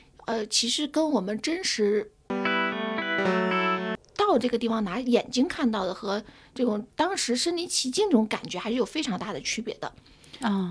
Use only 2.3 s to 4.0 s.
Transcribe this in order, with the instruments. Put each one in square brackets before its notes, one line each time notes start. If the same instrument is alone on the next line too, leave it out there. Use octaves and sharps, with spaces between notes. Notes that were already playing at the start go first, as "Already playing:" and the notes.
Already playing: [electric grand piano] G3 B3
[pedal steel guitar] E4 B4
A3
E4 B4
[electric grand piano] G3
[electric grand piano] F#3 [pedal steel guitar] A3
[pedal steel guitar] E4 A4
A3